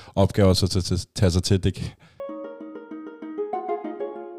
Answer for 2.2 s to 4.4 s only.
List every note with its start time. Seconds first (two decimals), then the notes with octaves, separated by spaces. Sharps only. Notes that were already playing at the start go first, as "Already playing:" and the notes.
Already playing: C#5
2.29 D#4
2.44 A#4
2.60 D#4
2.75 A#4
2.91 D#4
3.06 A#4
3.22 D#4
3.38 G#4
3.53 F4 F#4 F#5
3.68 F4 G#4 F5
3.84 D#4 F4 D#5
3.99 G#4 C#5
4.15 F4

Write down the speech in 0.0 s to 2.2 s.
opgaver så til at tage sig til. Det,